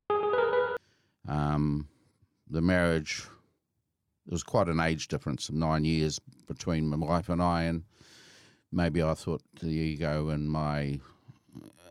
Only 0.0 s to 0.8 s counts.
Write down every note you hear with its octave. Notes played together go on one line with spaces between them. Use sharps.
G#4
G#4
B4
A#4
B4